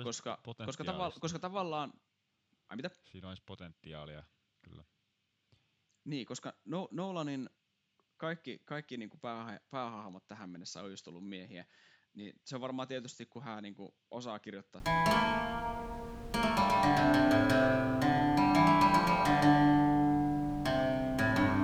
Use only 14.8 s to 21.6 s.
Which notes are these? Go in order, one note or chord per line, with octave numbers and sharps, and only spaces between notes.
E3
A3
A#3
A#3
A3
G3
G3
D3
C3
C3
A2
C3
D3
G3
E3
A3
G3
F3
G3
D3
D3
C3
A2
G2